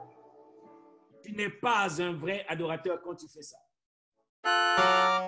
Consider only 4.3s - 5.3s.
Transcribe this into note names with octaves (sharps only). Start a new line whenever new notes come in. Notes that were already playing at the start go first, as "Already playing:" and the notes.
F4 A4 F#6
F#3 A#5 D6 F6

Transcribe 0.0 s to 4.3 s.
Tu n'es pas un vrai adorateur quand tu fais ça.